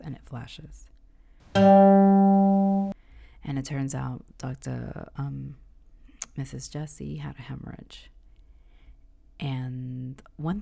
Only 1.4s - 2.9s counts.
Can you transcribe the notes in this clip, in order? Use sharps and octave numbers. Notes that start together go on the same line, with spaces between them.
G3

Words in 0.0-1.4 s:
and it flashes.